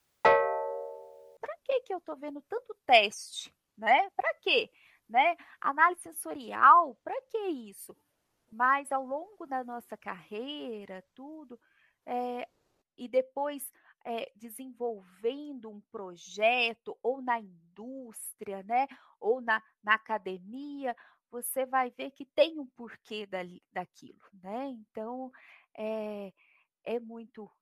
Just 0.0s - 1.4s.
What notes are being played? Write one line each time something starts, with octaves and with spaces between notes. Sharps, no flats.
G4 A#4 C#5 D#5 F5 A5